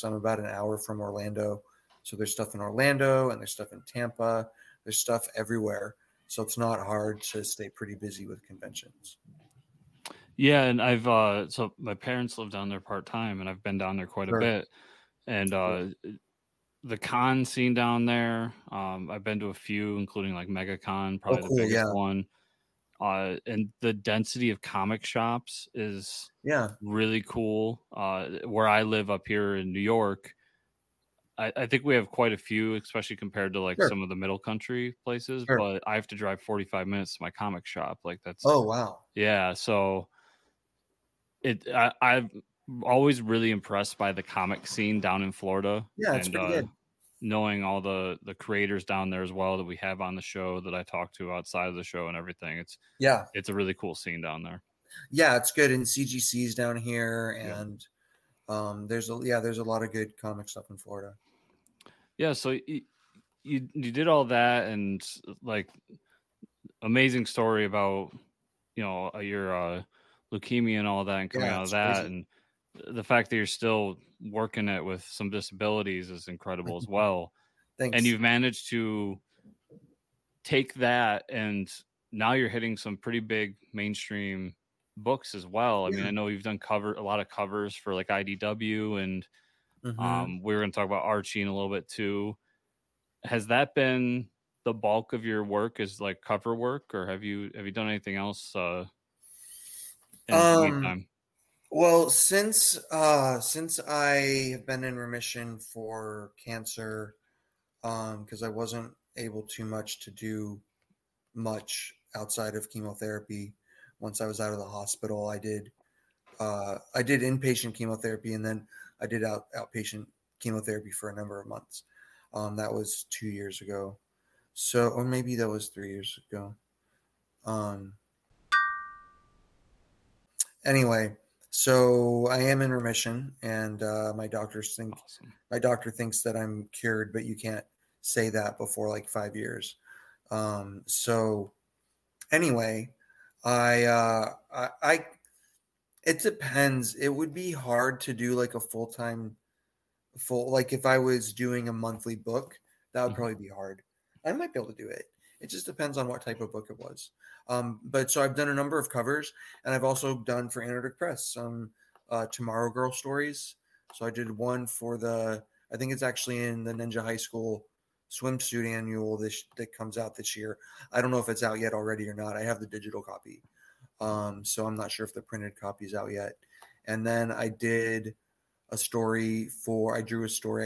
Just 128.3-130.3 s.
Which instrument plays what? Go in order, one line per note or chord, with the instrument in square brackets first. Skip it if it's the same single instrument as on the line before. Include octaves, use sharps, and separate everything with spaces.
[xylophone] D6 F#6 G6 A#6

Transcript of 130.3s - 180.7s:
anyway, so I am in remission, and uh, my doctors think awesome. my doctor thinks that I'm cured, but you can't say that before like five years. Um, so, anyway, I, uh, I, I, it depends. It would be hard to do like a full time full like if I was doing a monthly book, that would mm-hmm. probably be hard. I might be able to do it. It just depends on what type of book it was. Um, but so I've done a number of covers, and I've also done for Antarctic Press some uh, Tomorrow Girl stories. So I did one for the, I think it's actually in the Ninja High School swimsuit annual this that comes out this year. I don't know if it's out yet already or not. I have the digital copy, um, so I'm not sure if the printed copy is out yet. And then I did a story for I drew a story.